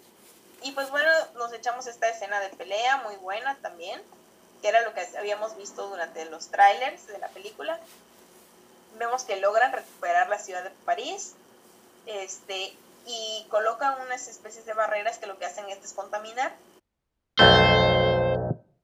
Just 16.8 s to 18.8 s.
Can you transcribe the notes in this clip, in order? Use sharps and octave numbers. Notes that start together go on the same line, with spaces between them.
B1 F2 A3 C5